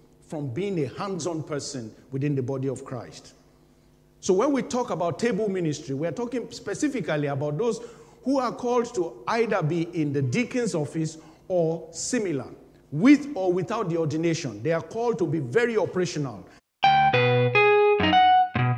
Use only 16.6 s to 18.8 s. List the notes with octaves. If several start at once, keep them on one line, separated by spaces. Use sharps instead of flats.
D2 G5
B2 B4
G#4
F#2 D#4
F#5
G#2 B2